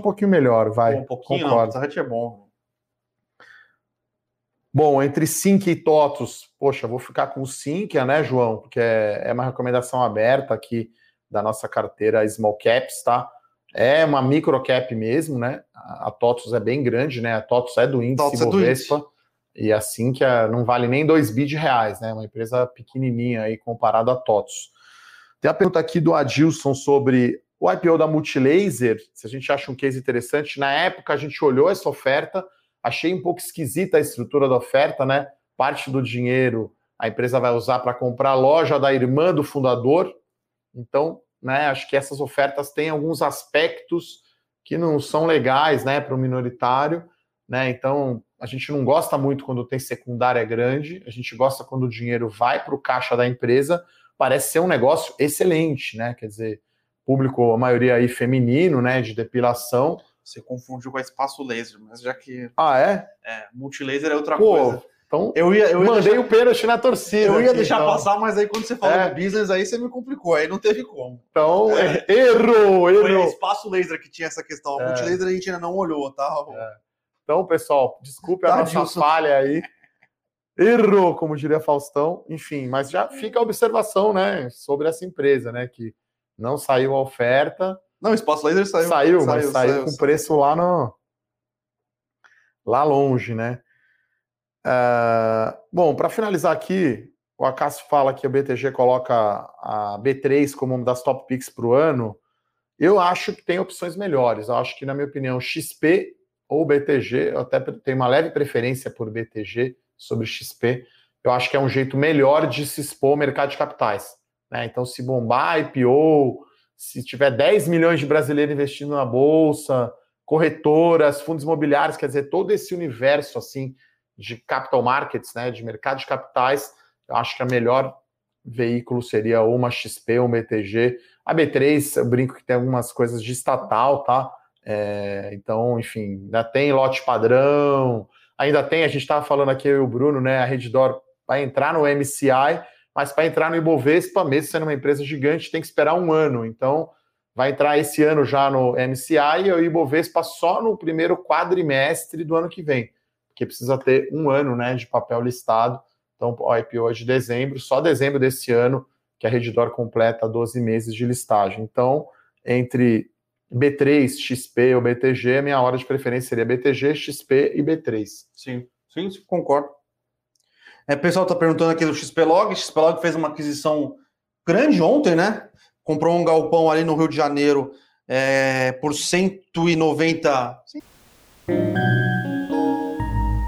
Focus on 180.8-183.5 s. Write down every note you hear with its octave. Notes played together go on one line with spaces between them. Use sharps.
A2 F3 G3 D4 D#4
B2 F#3 F#5 G6 G#6
C#4
C#4 D#4 A#4 G#5
A1 G#2 A#5